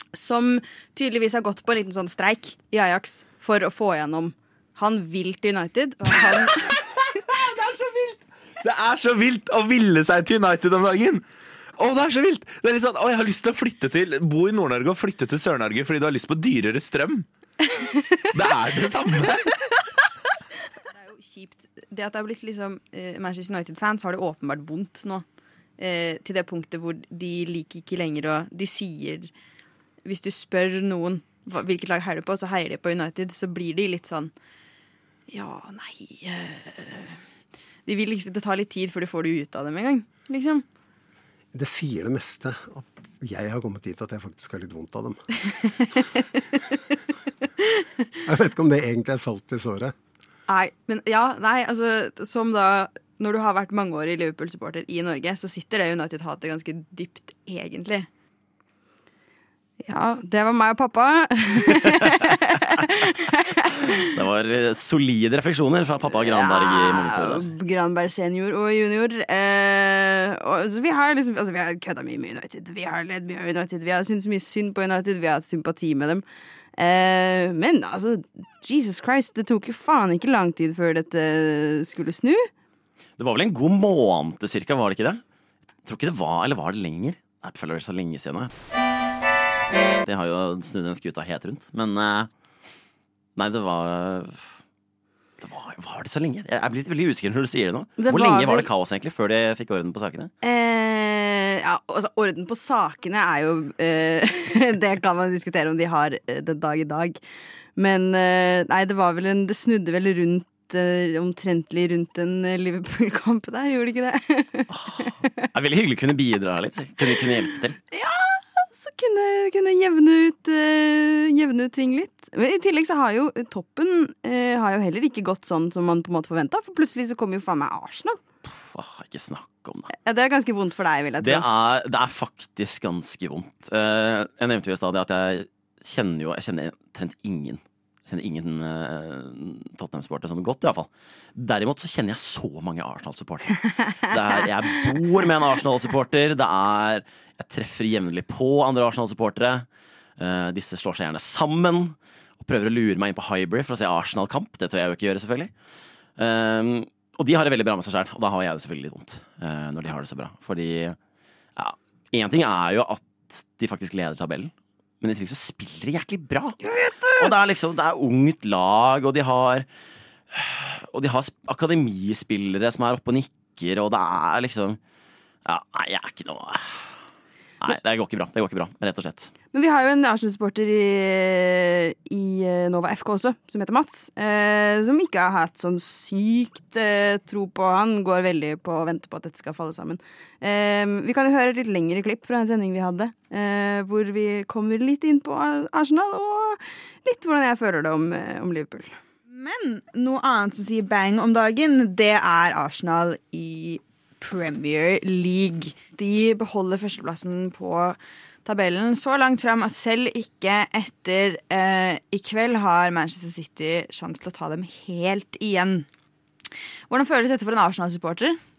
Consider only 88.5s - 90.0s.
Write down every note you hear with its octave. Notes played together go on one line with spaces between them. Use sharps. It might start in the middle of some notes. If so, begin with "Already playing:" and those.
B3 D5 E5 G5
C#5 E5 F#5 A5 B5 D6
G3 A3 F4 G4 C5 C#5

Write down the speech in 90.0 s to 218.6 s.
De har jo snudd den skuta helt rundt. Men eh, Nei, det var det var, var det så lenge? Jeg blir litt veldig usikker når du sier det nå. Det Hvor var lenge var det kaos egentlig før de fikk orden på sakene? Eh, ja, altså, orden på sakene er jo eh, Det kan man diskutere om de har eh, den dag i dag. Men eh, nei, det var vel en Det snudde vel rundt eh, omtrentlig rundt en eh, Liverpool-kamp der, gjorde det ikke det? Det er veldig hyggelig å kunne bidra litt. Kunne, kunne hjelpe til. Ja, Så kunne, kunne jevne, ut, uh, jevne ut ting litt. Men I tillegg så har jo toppen uh, har jo heller ikke gått sånn som man på en måte forventa. For plutselig så kommer jo faen meg Arsenal. Åh, ikke snakk om det. Ja, Det er ganske vondt for deg, vil jeg Det er, det er faktisk ganske vondt. Uh, jeg nevnte jo i stad at jeg kjenner jo Jeg kjenner trent ingen. Kjenner ingen uh, Tottenham-supportere som godt, iallfall. Derimot så kjenner jeg så mange Arsenal-supportere. Er- Jeg bor med en Arsenal-supporter. Det er Jeg treffer jevnlig på andre Arsenal-supportere. Uh, disse slår seg gjerne sammen og prøver å lure meg inn på Hybrid for å se Arsenal-kamp. Det tør jeg jo ikke gjøre, selvfølgelig. Um, og de har det veldig bra med seg sjøl, og da har jeg det selvfølgelig litt vondt. Uh, når de har det så bra. Fordi ja, én ting er jo at de faktisk leder tabellen, men i tillegg så spiller de jæklig bra. Og det er liksom, det er ungt lag, og de har Og de har akademispillere som er oppe og nikker, og det er liksom Ja, nei, jeg er ikke noe Nei, det går ikke bra. Det går ikke bra, rett og slett. Men vi har jo en Arsenal-supporter i, i eh, Nova FK også, som heter Mats. Eh, som ikke har hatt sånn sykt eh, tro på Han går veldig på å vente på at dette skal falle sammen. Eh, vi kan jo høre et litt lengre klipp fra en sending vi hadde, eh, hvor vi kommer litt inn på Arsenal, og litt hvordan jeg føler det om, eh, om Liverpool. Men noe annet som sier bang om dagen, det er Arsenal i Premier League. De beholder førsteplassen på tabellen så langt fram at selv ikke etter eh, i kveld har Manchester City sjanse til å ta dem helt igjen. Hvordan føles dette for en Arsenal-supporter?